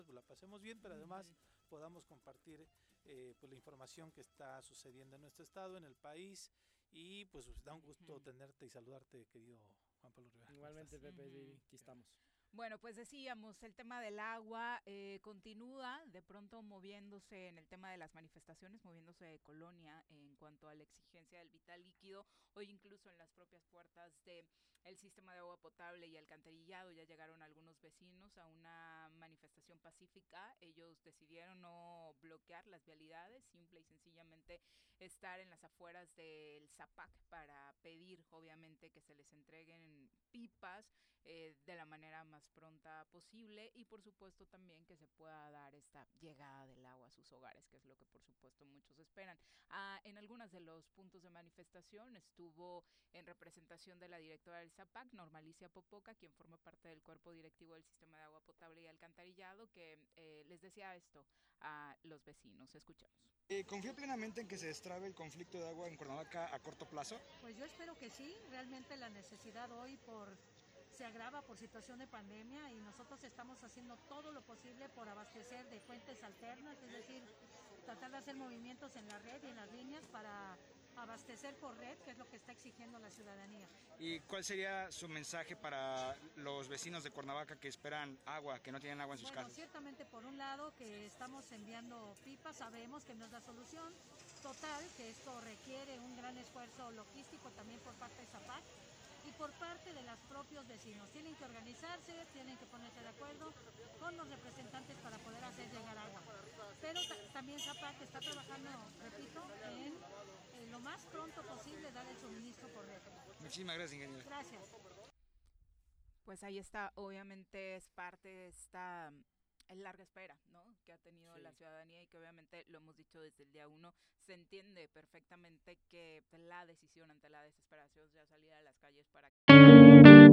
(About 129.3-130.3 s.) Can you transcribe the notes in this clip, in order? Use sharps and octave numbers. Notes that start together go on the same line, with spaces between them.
D3 C#4
A#3
D3
G3 D4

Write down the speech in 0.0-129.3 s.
pues, la pasemos bien, pero además podamos compartir eh, pues, la información que está sucediendo en nuestro estado, en el país. Y pues da un gusto tenerte y saludarte, querido Juan Pablo Rivera. Igualmente, Pepe, aquí estamos. Bueno, pues decíamos, el tema del agua eh, continúa de pronto moviéndose en el tema de las manifestaciones, moviéndose de colonia en cuanto a la exigencia del vital líquido. Hoy incluso en las propias puertas del el sistema de agua potable y alcantarillado ya llegaron algunos vecinos a una manifestación pacífica. Ellos decidieron no bloquear las vialidades, simple y sencillamente estar en las afueras del ZAPAC para pedir, obviamente, que se les entreguen pipas eh, de la manera más pronta posible y por supuesto también que se pueda dar esta llegada del agua a sus hogares, que es lo que por supuesto muchos esperan. Ah, en algunos de los puntos de manifestación estuvo en representación de la directora del ZAPAC, Normalicia Popoca, quien forma parte del cuerpo directivo del sistema de agua potable y alcantarillado, que eh, les decía esto a los vecinos. Escuchemos. Eh, ¿Confío plenamente en que se destrabe el conflicto de agua en Cuernavaca a corto plazo? Pues yo espero que sí. Realmente la necesidad hoy por se agrava por situación de pandemia y nosotros estamos haciendo todo lo posible por abastecer de fuentes alternas, es decir, tratar de hacer movimientos en la red y en las líneas para abastecer por red, que es lo que está exigiendo la ciudadanía. ¿Y cuál sería su mensaje para los vecinos de Cuernavaca que esperan agua, que no tienen agua en sus bueno, casas? Ciertamente, por un lado, que estamos enviando pipas, sabemos que no es la solución total, que esto requiere un gran esfuerzo logístico también por parte de Zapac y por parte de los propios vecinos. Tienen que organizarse, tienen que ponerse de acuerdo con los representantes para poder hacer llegar agua. Pero también Zapac está trabajando, repito, en, lo más pronto posible dar el suministro correcto. Muchísimas gracias, ingeniero. Gracias. Pues ahí está, obviamente es parte de esta larga espera, ¿no? Que ha tenido la ciudadanía y que obviamente lo hemos dicho desde el día uno, se entiende perfectamente que la decisión ante la desesperación ya salir a las calles para